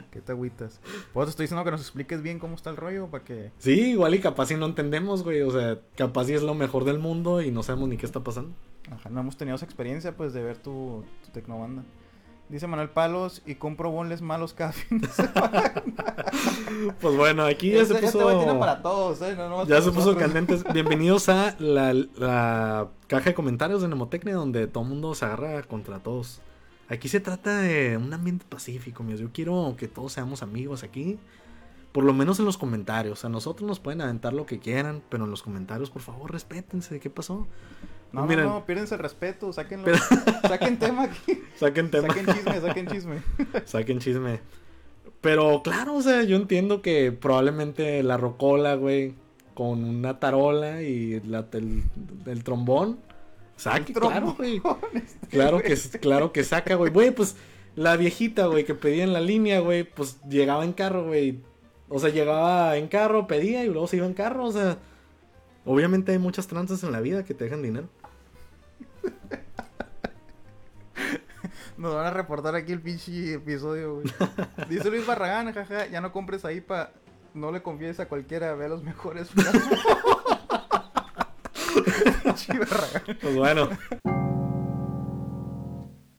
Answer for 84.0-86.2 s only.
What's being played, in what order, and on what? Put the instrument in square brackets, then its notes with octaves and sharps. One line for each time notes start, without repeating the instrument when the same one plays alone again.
[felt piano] E1 C#3 F#3 G5 D6 C7